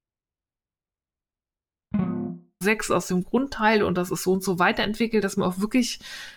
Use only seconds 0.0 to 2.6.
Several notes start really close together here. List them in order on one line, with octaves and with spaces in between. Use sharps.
G#3 F3 B3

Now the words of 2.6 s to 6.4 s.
6 aus dem Grundteil und das ist so und so weiterentwickelt, dass man auch wirklich